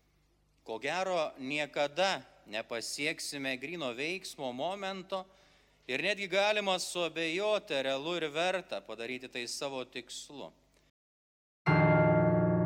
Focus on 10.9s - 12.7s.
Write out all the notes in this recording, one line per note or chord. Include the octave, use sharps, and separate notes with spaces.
A#1 F2 D#3 F#4 F6 C7